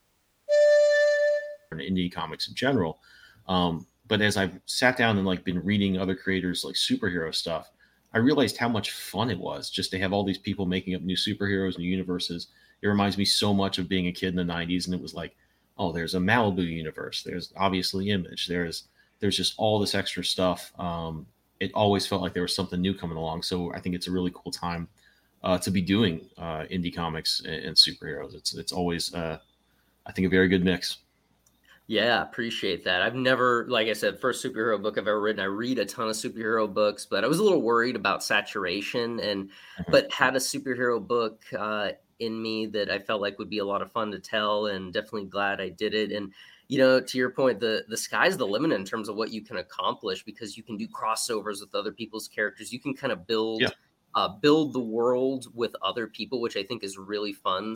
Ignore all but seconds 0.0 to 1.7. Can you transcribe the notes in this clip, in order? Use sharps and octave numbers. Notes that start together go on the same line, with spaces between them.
D5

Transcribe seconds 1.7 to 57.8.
and indie comics in general. Um, but as I've sat down and like been reading other creators like superhero stuff, I realized how much fun it was just to have all these people making up new superheroes, new universes. It reminds me so much of being a kid in the '90s, and it was like, oh, there's a Malibu universe. There's obviously Image. There's there's just all this extra stuff. Um, it always felt like there was something new coming along. So I think it's a really cool time uh, to be doing uh, indie comics and, and, superheroes. It's it's always uh, I think a very good mix. Yeah, appreciate that. I've never, like I said, first superhero book I've ever written. I read a ton of superhero books, but I was a little worried about saturation, and mm-hmm. but had a superhero book uh, in me that I felt like would be a lot of fun to tell, and definitely glad I did it. And you know, to your point, the the sky's the limit in terms of what you can accomplish because you can do crossovers with other people's characters. You can kind of build. Yeah. Uh, build the world with other people, which I think is really fun.